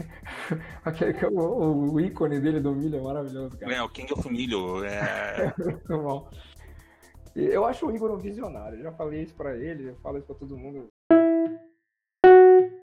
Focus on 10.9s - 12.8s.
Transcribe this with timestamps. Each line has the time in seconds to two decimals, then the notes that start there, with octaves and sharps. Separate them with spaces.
11.11 E4
12.24 F#4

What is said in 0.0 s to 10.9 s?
Aquele que é o, o, ícone dele do milho é maravilhoso, cara. É, o King of Milho. É... Muito bom. Eu acho o Igor um visionário. Eu já falei isso para ele, eu falo isso para todo mundo.